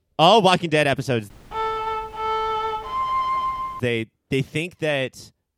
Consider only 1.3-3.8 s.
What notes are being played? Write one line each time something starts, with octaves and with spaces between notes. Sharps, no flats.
A4
A4
C6